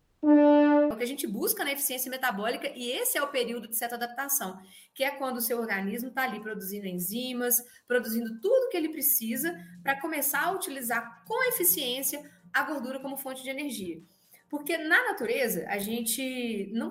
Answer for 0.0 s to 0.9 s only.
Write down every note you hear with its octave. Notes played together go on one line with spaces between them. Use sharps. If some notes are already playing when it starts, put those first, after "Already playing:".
D4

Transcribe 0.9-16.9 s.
o que a gente busca na eficiência metabólica, e esse é o período de adaptação, que é quando o seu organismo está ali produzindo enzimas, produzindo tudo que ele precisa para começar a utilizar com eficiência a gordura como fonte de energia. Porque na natureza a gente não,